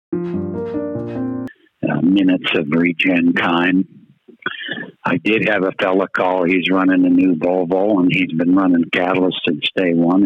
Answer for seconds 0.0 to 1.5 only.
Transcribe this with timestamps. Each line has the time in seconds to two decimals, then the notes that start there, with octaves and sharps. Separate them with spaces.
0.13 F3
0.34 G2
0.54 A#3
0.74 D4
0.95 A#2
1.15 C4